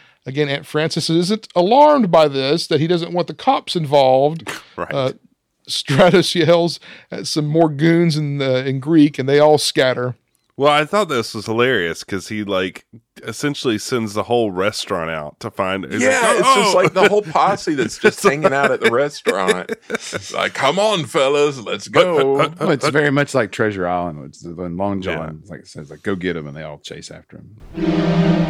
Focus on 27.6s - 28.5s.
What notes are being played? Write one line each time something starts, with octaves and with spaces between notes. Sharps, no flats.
E3 F3 G3 D#4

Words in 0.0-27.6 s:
Again, Aunt Frances isn't alarmed by this, that he doesn't want the cops involved. Right. Uh, Stratos yells at some more goons in, uh, in Greek, and they all scatter. Well, I thought this was hilarious because he like essentially sends the whole restaurant out to find. he's Yeah, like, it's "Oh, just oh." like the whole posse that's just hanging out at the restaurant. like, come on, fellas, let's go. Well, it's very much like Treasure Island. It's when Long Yeah. John, like says, like go get him, and they all chase after him.